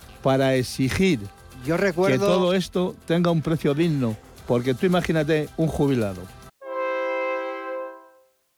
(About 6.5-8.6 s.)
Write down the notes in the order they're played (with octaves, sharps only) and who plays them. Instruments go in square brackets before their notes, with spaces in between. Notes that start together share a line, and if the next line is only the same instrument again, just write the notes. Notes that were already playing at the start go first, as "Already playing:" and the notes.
[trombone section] E4 G4 C5